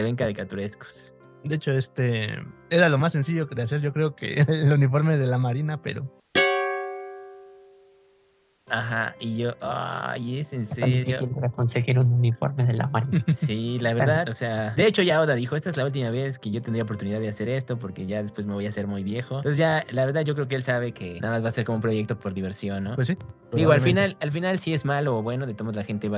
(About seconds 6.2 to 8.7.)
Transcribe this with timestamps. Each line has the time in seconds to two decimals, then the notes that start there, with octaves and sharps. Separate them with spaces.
6.35 G4 C#5 F#5